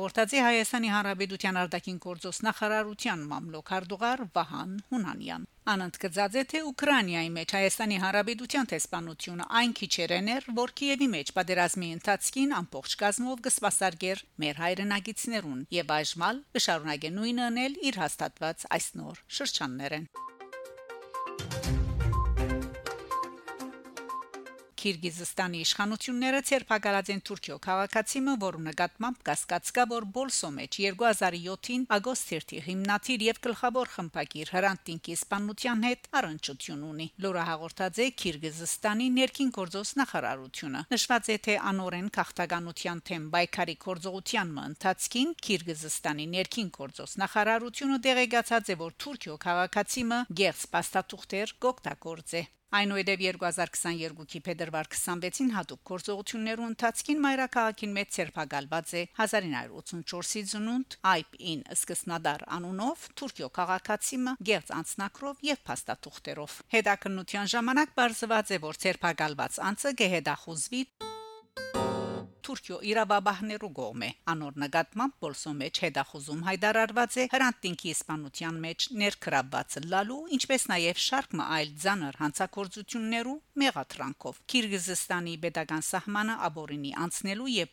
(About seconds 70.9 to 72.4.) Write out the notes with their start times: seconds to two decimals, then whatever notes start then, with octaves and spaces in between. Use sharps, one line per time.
71.01 A4
71.57 C5
71.74 A1 F#2 C3 A#5 B5 D#6